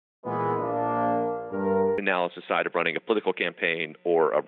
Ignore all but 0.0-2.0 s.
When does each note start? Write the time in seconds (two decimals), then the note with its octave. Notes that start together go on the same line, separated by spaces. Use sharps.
0.25 A#2 E3 G#3 B3
0.59 A#1 A#3 D4
1.50 G2 A#4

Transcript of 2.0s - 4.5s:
analysis side of running a political campaign or of